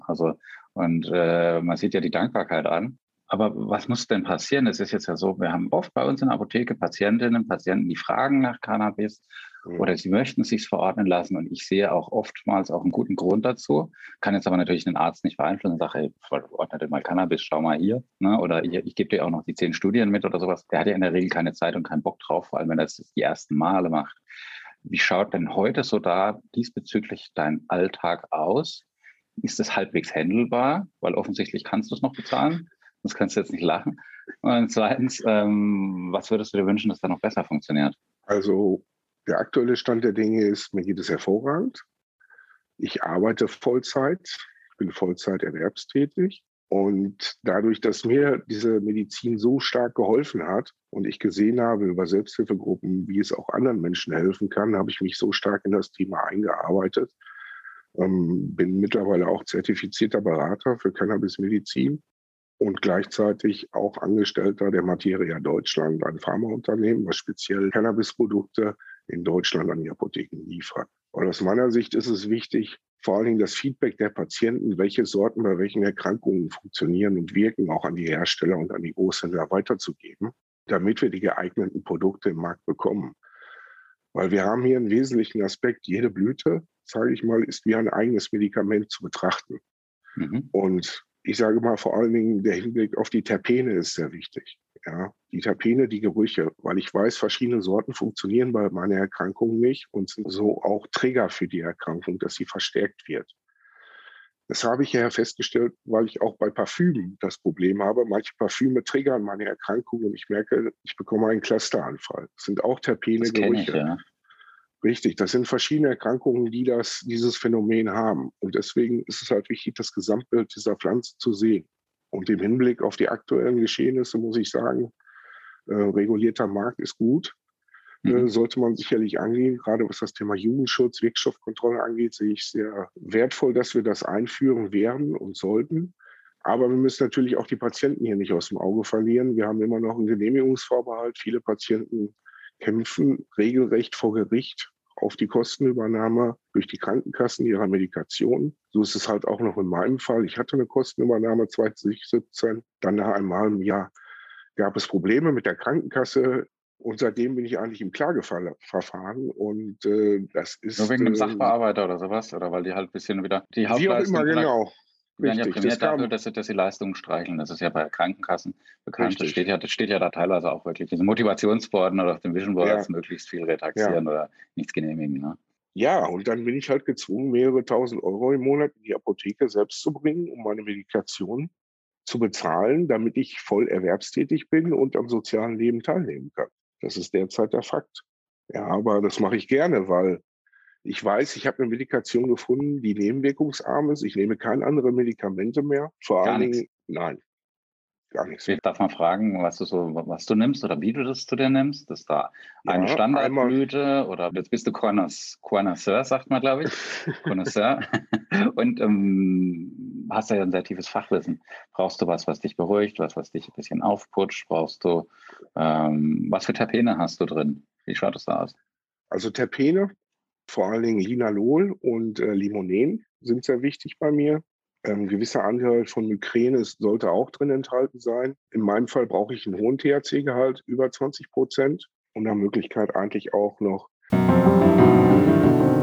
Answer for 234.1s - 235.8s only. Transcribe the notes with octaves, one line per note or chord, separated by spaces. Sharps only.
F#2 B2
F2 C4
G3
G2 E4
G#2 B2
C4
D3 G3
D#3 E4
B2 D3
D#3 C4